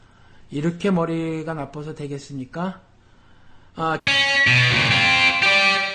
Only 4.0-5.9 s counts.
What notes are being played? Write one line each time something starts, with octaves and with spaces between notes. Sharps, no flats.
C#4
B2
C#2 A#2
C4 F4
G4 D5